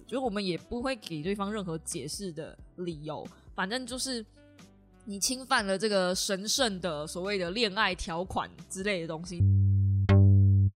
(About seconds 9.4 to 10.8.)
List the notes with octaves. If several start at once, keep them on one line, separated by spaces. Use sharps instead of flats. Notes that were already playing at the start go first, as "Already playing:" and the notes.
Already playing: G2
G2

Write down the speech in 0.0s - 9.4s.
就是我们也不会给对方任何解释的理由，反正就是你侵犯了这个神圣的所谓的恋爱条款之类的东西。